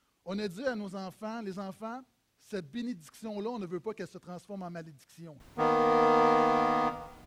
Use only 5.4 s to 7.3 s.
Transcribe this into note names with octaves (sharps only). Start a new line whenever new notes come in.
D#3 A#3 B3